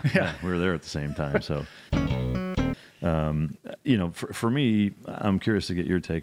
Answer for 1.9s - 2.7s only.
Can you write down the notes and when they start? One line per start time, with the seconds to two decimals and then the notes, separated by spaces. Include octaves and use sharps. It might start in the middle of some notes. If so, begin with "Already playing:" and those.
1.92 F#1 D#2 C#3 C#4
2.10 B1
2.35 F#3
2.57 D#1 C4